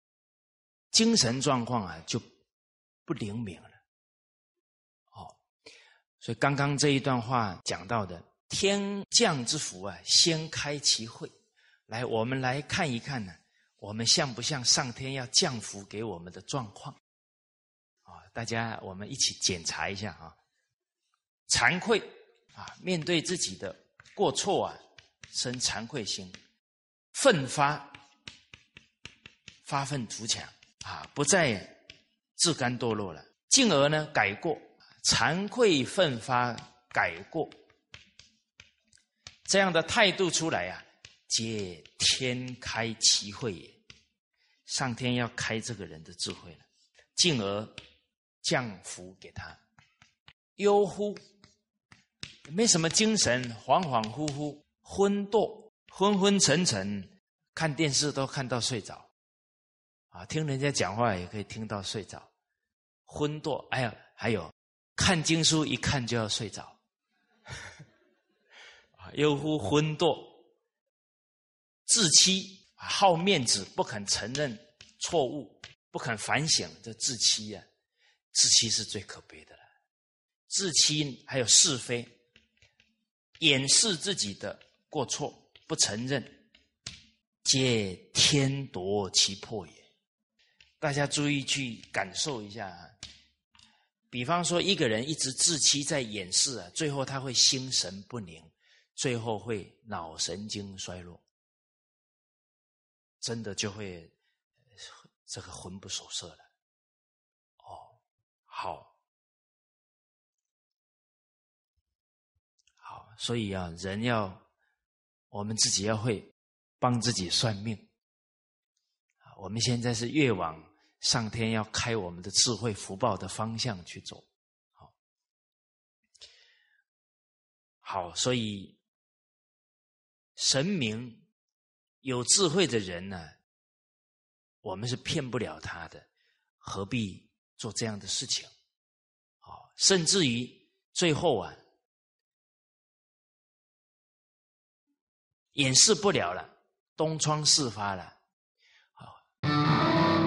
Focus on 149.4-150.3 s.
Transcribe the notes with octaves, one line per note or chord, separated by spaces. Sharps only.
D3
D#2 A2
D#4 E4
G2 E3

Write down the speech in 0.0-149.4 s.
精神状况啊就不灵敏了。哦，所以刚刚这一段话讲到的天降之福啊，先开其会。来，我们来看一看呢。我们像不像上天要降福给我们的状况？啊，大家我们一起检查一下啊。惭愧啊，面对自己的过错啊，生惭愧心，奋发，发愤图强啊，不再自甘堕落了，进而呢改过，惭愧奋发改过，这样的态度出来呀。皆天开其慧也，上天要开这个人的智慧了，进而降福给他。忧乎，没什么精神，恍恍惚惚，昏惰，昏昏沉沉，看电视都看到睡着，啊，听人家讲话也可以听到睡着，昏惰。哎呀，还有看经书一看就要睡着，又乎昏惰。自欺好面子，不肯承认错误，不肯反省，这自欺呀！自欺是最可悲的了。自欺还有是非，掩饰自己的过错，不承认，皆天夺其魄也。大家注意去感受一下啊！比方说，一个人一直自欺在掩饰啊，最后他会心神不宁，最后会脑神经衰弱。真的就会这个魂不守舍了，哦，好，好，所以啊，人要我们自己要会帮自己算命。我们现在是越往上天要开我们的智慧福报的方向去走，好，好，所以神明。有智慧的人呢，我们是骗不了他的，何必做这样的事情？啊，甚至于最后啊，掩饰不了了，东窗事发了，啊，